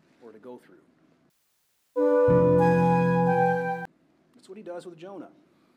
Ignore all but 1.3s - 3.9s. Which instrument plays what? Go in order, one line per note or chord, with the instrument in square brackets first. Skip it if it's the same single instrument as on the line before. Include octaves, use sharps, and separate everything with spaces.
[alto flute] D4 [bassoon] B4
[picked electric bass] C3 F3
[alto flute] G#5
G5